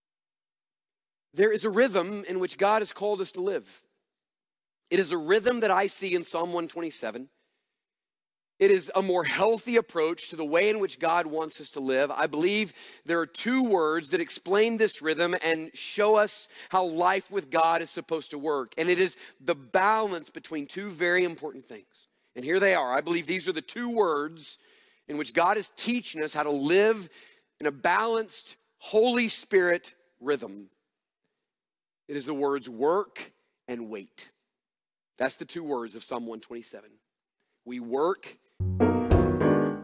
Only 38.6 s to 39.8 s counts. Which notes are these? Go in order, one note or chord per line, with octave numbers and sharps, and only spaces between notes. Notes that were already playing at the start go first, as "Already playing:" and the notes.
Already playing: F#2
B2 A#3 D#4 A#4
F2 D#3 F#3 B3 F4
D#3 G#3 B3 D4 F#4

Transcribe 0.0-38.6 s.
There is a rhythm in which God has called us to live. It is a rhythm that I see in Psalm 127. It is a more healthy approach to the way in which God wants us to live. I believe there are two words that explain this rhythm and show us how life with God is supposed to work. And it is the balance between two very important things. And here they are. I believe these are the two words in which God is teaching us how to live in a balanced, Holy Spirit rhythm. It is the words work and wait. That's the two words of Psalm 127. We work